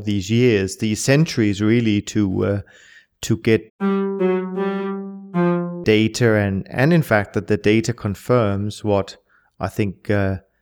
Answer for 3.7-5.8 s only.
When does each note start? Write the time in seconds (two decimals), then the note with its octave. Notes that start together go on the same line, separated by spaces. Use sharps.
3.81 G3
4.20 F#3
4.57 G3
5.35 F3